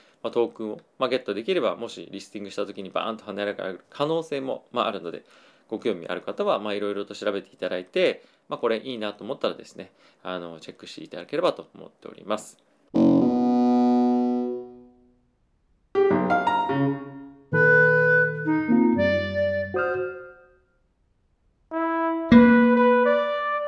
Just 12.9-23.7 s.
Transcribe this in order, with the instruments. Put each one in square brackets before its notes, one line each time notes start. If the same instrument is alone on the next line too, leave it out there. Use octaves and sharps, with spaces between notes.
[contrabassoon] F#1
B2
[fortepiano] G4
B1
F5
A#5
C#3
[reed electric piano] A#2 D#3 A4 [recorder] B4
[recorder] D#4
[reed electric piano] A#3 C4 F4
[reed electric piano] F#2 G3 [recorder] D5
[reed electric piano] F#4 D#6 F6 [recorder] C5
[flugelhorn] E4
[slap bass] A#3 [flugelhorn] B4
[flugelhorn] B4
D5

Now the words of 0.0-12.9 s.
まあ、トークンを、まあ、ゲットできれば、もしリスティングした時にバーンと跳ね上がる可能性も、まあ、あるので、ご興味ある方は、まあ、いろいろと調べていただいて、まあ、これいいなと思ったらですね、あの、チェックしていただければと思っております。